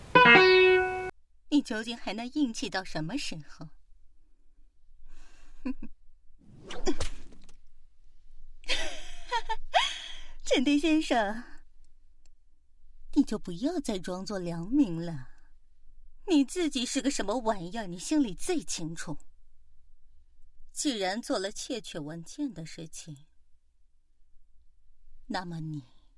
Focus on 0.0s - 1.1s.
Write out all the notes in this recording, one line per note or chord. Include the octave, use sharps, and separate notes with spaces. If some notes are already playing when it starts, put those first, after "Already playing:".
B4
A#3
F#4